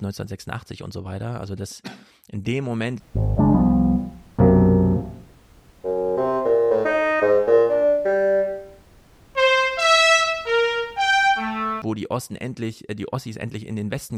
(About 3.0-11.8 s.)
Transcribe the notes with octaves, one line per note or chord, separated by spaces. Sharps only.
G#1
F#1 C#3 G#3 D4
C2 F3 G3 B3
B1 F#2 C3 A#3
F#2
C3
A#2
A2
D#4
G#2
A#2
D4
G3
C5
E5
A#4
G5
A3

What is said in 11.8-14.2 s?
wo die Osten endlich, äh, die Ossis endlich in den Westen